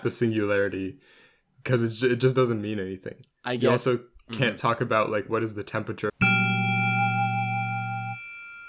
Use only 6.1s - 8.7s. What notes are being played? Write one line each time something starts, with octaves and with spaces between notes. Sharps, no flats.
A#2 F#3 G3 G5 F6 D7 E7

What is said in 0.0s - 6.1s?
the singularity because it, it just doesn't mean anything. I You also can't talk about like what is the temperature